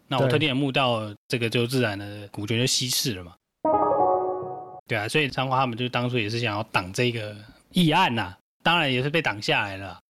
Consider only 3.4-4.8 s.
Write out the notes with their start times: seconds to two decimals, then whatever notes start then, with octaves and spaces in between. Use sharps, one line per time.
3.65 D#4
3.73 G#4
3.82 D5
3.91 C#5
4.00 F#4